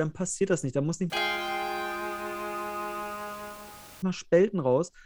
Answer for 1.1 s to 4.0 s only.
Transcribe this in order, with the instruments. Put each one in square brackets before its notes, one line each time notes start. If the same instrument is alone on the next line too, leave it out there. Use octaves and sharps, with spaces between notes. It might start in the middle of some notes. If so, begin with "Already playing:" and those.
[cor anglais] G#3 [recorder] F4 [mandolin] G#4 F5 [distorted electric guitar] G5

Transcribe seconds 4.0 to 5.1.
mal Spelten raus,